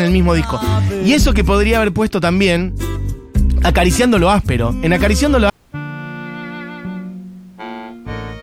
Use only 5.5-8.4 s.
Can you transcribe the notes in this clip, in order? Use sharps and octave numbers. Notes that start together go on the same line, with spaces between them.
D3 F3 A#3 D4 F4
F#3
A2 A#3 F4
A1 A2 D3 A#4 C#5 D#5